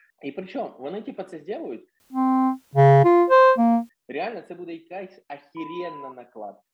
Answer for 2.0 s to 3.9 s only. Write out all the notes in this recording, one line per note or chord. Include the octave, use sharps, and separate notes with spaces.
C4
C#3
F4
C5
A#3